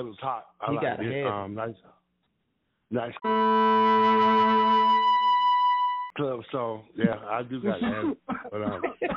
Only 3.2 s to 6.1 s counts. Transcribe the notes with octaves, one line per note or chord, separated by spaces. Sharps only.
A3 B5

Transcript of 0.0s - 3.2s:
was hot. I You like it. Um, nice, nice